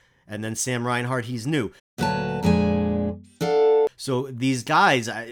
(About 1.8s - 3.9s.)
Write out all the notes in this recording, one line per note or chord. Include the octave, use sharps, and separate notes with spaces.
D2 A#2 F#3 B4 C#5 A5
F2 A#2 G#3 D4 G#5
D4 A4 F5 F#5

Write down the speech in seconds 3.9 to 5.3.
So these guys,